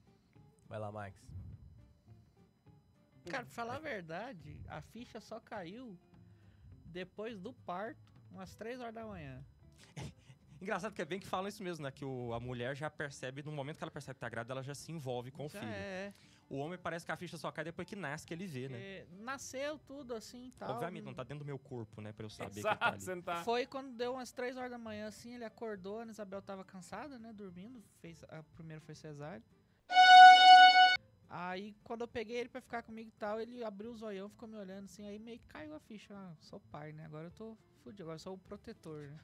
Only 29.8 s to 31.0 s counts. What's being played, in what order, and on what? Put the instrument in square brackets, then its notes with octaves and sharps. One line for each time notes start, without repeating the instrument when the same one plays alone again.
[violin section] F#5